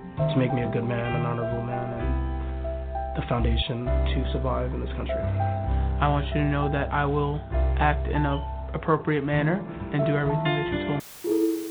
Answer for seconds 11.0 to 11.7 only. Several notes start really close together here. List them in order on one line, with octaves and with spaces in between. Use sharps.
F4 G#4 E4 A4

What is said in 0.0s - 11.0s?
to make me a good man, an honorable man, and the foundation to survive in this country. I want you to know that I will act in an appropriate manner and do everything that you told